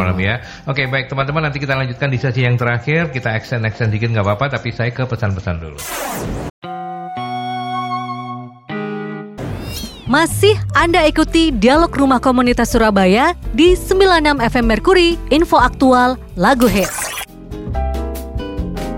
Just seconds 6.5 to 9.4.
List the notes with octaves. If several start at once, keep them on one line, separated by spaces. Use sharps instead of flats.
F3 F#5
B2 C#6
D#3 G#3 G4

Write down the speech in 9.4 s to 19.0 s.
Masih Anda ikuti Dialog Rumah Komunitas Surabaya di 96 FM Merkuri, info aktual, lagu hits.